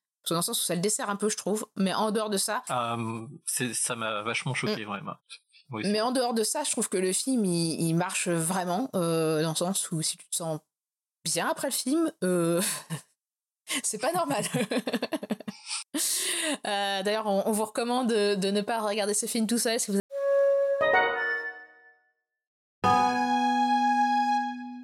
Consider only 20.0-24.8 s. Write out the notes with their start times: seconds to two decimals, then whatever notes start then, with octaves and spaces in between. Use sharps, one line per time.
20.12 C#5
20.81 D#5
20.93 A#4 F#5
21.15 A6
22.84 B3 G#5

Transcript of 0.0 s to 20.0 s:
dans le sens où ça le dessert un peu, je trouve. Mais en dehors de ça, c'est- ça m'a vachement choqué, vraiment. Oui, Mm. mais en dehors de ça, je trouve que le film, il, il marche vraiment, dans le sens où si tu te sens bien après le film, c'est pas normal. Euh, D'ailleurs, on, vous recommande de, ne pas regarder ce film tout seul si vous